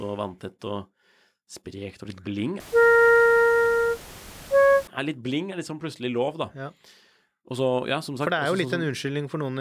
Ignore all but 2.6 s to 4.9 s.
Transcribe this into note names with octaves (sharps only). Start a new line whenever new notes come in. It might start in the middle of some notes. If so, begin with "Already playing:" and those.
A#4
C#5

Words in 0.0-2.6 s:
og vanntett og sprekt og litt bling.